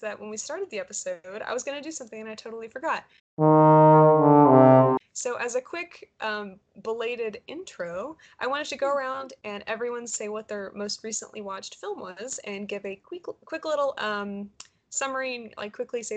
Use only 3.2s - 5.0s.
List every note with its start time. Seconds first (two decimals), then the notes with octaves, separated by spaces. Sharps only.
3.39 D#3
4.12 D3
4.48 C3